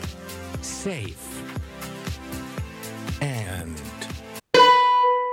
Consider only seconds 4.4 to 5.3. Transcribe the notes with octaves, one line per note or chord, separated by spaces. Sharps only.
B4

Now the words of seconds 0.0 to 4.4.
Safe And